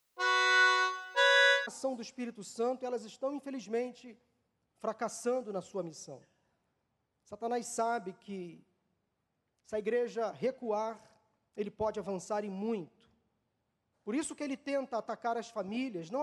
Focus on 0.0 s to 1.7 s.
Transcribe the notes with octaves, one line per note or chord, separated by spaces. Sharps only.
F#4 B4
B4 C#5